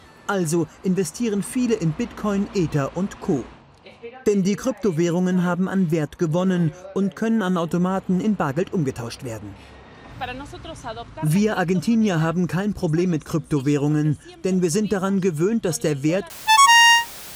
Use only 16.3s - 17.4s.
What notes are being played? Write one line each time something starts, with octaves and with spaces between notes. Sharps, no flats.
A5
C#6
A#5